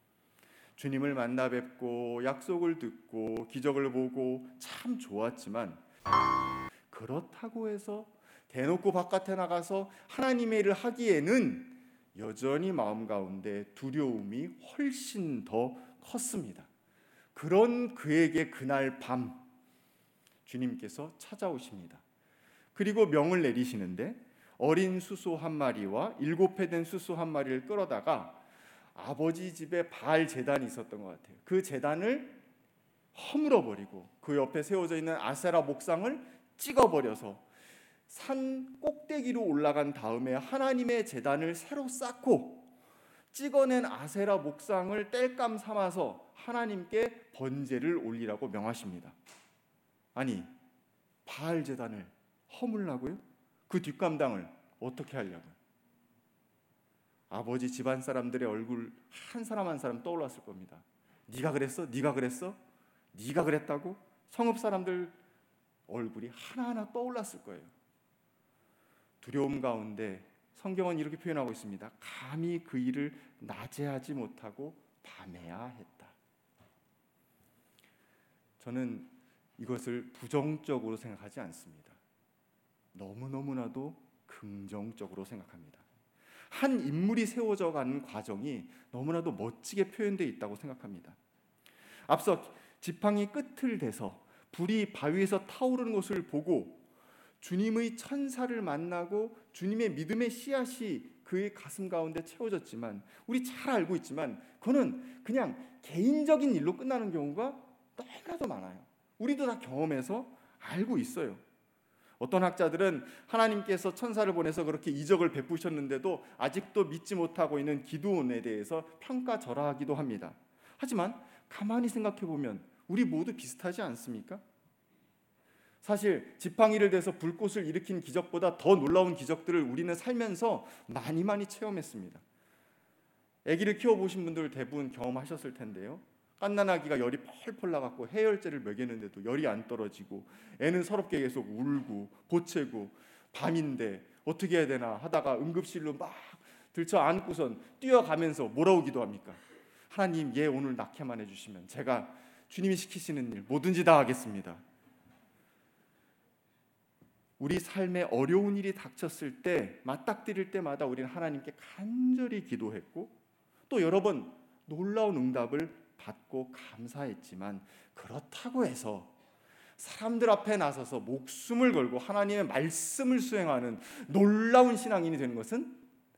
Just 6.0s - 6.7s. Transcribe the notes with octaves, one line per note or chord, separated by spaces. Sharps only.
C2 C#6
C6
C#6